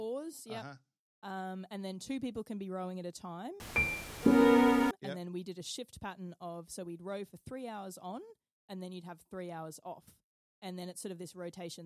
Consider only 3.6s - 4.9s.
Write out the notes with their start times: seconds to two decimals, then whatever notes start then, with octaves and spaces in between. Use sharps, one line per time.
3.76 D7
4.26 B3 C#4 A#4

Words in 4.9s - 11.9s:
Yep. And then we did a shift pattern of so we'd row for three hours on, and then you'd have three hours off. And then it's sort of this rotation.